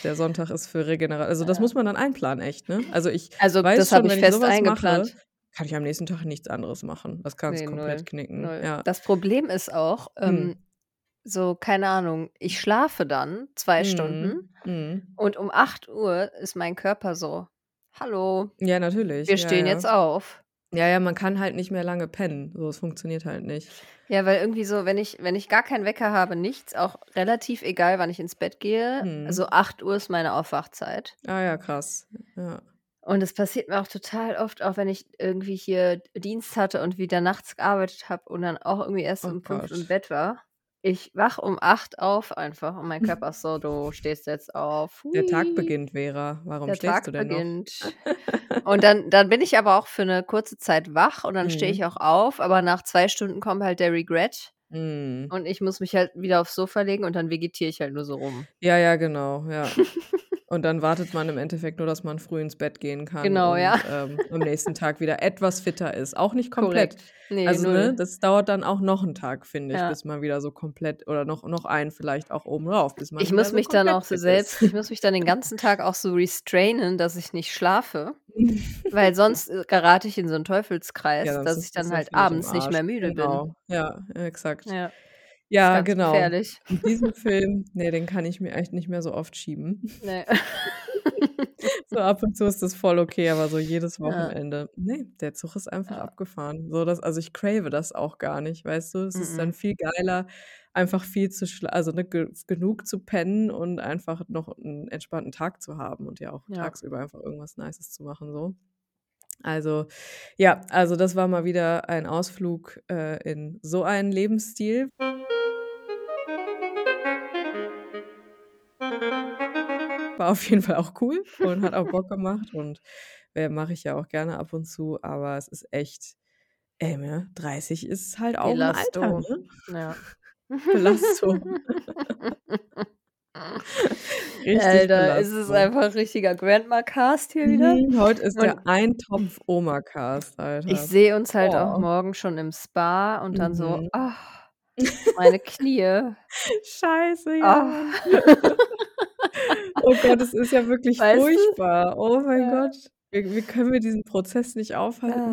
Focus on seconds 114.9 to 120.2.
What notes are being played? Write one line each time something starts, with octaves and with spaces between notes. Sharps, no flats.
C4
A#4
G#4
D#5
C#5
D#4
F#4
G#4
F#4
G#4
C5
C#4
F4
D#4
G#3
G#3
C4
A#3
A#3
C4
C#4
D#4
C#4
D#4
C#4
D#4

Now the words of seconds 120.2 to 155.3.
War auf jeden Fall auch cool und hat auch Bock gemacht und, äh, mache ich ja auch gerne ab und zu, aber es ist echt ey, ne, 30 ist halt auch 'n Alter, Belasto. ne? Ja. Belastung. Richtig Alter, es ist Belastung. einfach richtiger Grandma-Cast hier wieder. Mhm, heute ist Und der Eintopf-Oma-Cast, Alter. ich sehe uns halt auch Oh. morgen schon im Spa und dann so: Mhm. „Ah, meine Knie.“ Scheiße, ja. Mann. Oh Gott, es ist ja wirklich Weißt du? furchtbar. Oh mein Ja. Gott. Wie wie können wir diesen Prozess nicht aufhalten?